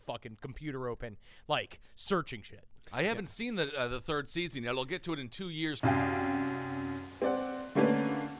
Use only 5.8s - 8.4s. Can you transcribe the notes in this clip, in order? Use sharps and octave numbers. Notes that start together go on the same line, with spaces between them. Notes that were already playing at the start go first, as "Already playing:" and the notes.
C2 F#2 F5 G5
C4 D5 F#5
D3 A3 A#3 C#4 D4 B4